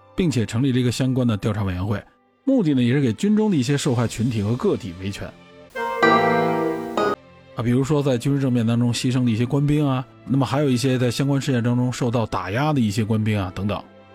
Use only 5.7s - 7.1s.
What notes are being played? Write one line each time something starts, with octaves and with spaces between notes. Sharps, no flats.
A#3 C5
A2 E3 A#3 G4
G2 C3 G#3 D#5